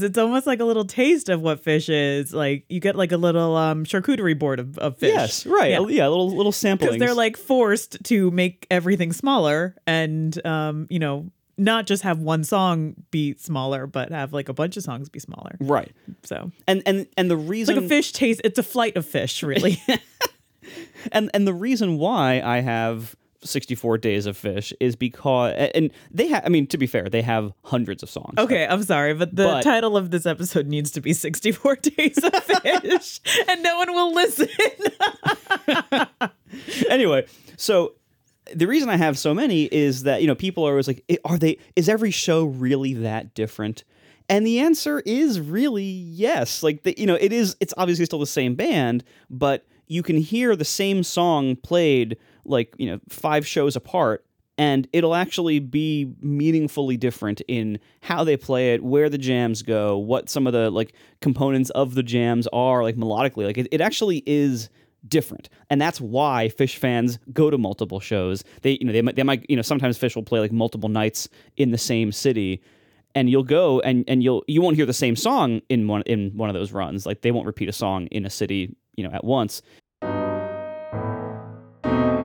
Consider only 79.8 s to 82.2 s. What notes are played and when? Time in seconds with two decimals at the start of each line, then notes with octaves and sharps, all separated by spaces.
80.02 G2 F#3 B3 D#4
80.92 A2 E3 B3
81.84 E2 B2 A3 C4 D#4